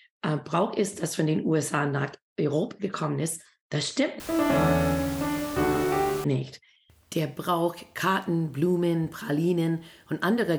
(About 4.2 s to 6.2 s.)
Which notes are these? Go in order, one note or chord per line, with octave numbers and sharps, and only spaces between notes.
E4
D4
E2 D3 C#4
D4
D2 D3 F#4
F#4
G4